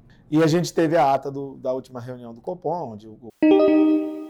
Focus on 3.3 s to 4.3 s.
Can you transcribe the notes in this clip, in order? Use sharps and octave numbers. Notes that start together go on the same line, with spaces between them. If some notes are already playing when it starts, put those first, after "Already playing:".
D#4
G4
D#5
D#4